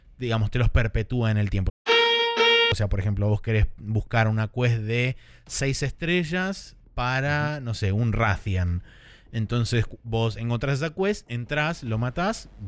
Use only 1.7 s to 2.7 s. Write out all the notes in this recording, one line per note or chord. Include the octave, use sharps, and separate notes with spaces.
A#4
A#4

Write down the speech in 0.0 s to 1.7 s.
digamos, te los perpetúa en el tiempo.